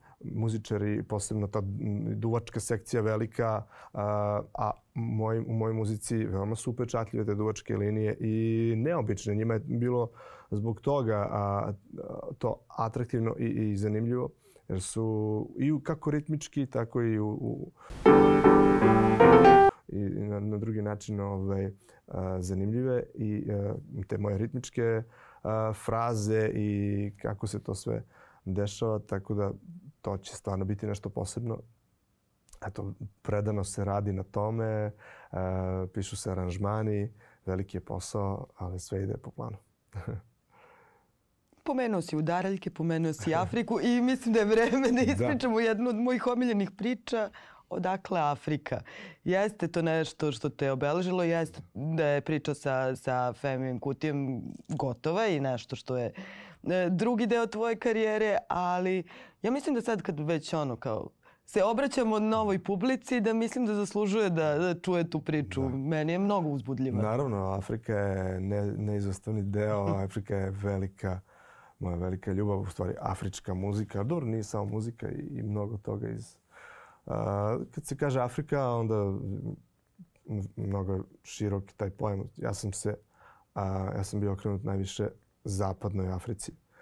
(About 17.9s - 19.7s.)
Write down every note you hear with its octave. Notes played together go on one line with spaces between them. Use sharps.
E2 D3 G3 A4
E2 D3 G3 A4
A2 G3
E2 C3 F3 A#4
A4
G4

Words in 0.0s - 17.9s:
muzičari, posebno ta duvačka sekcija velika, a moj, u mojoj muzici veoma su upečatljive te duvačke linije i neobične. Njima je bilo zbog toga a, to atraktivno i, i zanimljivo jer su i kako ritmički, tako i, u, u,